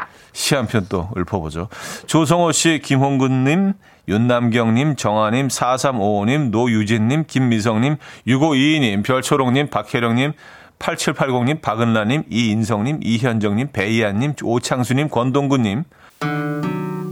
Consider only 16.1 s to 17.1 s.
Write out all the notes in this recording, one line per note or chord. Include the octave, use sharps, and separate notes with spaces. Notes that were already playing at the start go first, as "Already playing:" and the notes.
D3 D#3
C3 F#3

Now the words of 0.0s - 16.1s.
시 한 편 또 읊어보죠. 조성호 씨, 김홍근님, 윤남경님, 정아님, 4355님, 노유진님, 김미성님, 6522님, 별초롱님, 박혜령님, 8780님, 박은라님, 이인성님, 이현정님, 베이안님, 오창수님, 권동구님,